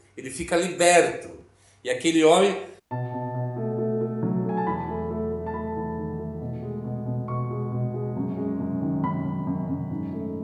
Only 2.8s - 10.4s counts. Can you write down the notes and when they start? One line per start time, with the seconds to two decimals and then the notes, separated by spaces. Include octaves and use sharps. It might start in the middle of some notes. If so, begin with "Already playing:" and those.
2.91 B2 A5
3.13 B2
3.35 B2
3.56 A3
3.78 A3
4.01 A3
4.23 F#3
4.44 A3
4.49 G#5
4.57 A5
4.67 E2 B5
4.88 A3
5.10 A3
5.32 A3
5.46 A5
5.54 A3 B5
5.76 E2
5.97 D#3
6.19 A3
6.41 B2
6.63 G#3
6.84 B2
7.06 B2
7.28 B2 C#6
7.51 G#3
7.72 B2
7.94 G#3
8.16 F#2
8.37 G#3
8.60 F#2
8.82 D#3
9.03 F#2 B5
9.25 F#2
9.47 F#2
9.68 F#2
9.90 G#2
10.12 A3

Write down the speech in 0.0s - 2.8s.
ele fica liberto. E aquele homem